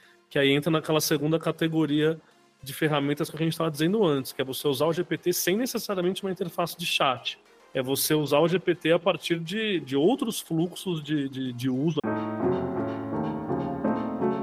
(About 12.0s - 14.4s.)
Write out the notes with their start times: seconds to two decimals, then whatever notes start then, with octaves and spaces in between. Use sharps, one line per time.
12.04 A2 A3 D#4
12.40 F#1 F2 C3 F#3
12.76 A2 A3 C#4 F4
13.11 F1 D#2 D#3 A3
13.48 F1 D#2 C#3 F3
13.84 A#2 A3 C4 D#4
14.20 C#3 F#3 A3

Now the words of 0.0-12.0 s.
Que aí entra naquela segunda categoria de ferramentas que a gente estava dizendo antes, que é você usar o GPT sem necessariamente uma interface de chat. É você usar o GPT a partir de, de outros fluxos de, de, de uso